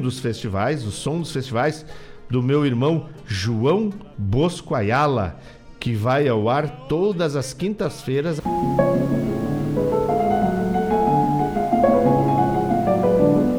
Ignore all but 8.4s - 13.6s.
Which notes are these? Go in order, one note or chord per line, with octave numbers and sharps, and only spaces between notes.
F3 G#5
C#3
F3 C#5
C#3
A2
G#3
D3
D3
G#3 B4
G#3 A4
G#3 F5
F5
G#3
F#5
F#3 F#5
A3
A3 F#5
A3 G#5
D3 G#5
D3
G#3 F#5
G#3 F5
A2 F5
A2 C#5
B4
C#3 G#5
G#3
G#5
F3 F#5
G#3 F#5
A2 F5
F#3 D5
G#3 B4
D3 D4
G#3 B3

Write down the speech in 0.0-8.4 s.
dos Festivais, o Som dos Festivais, do meu irmão João Bosco Ayala, que vai ao ar todas as quintas-feiras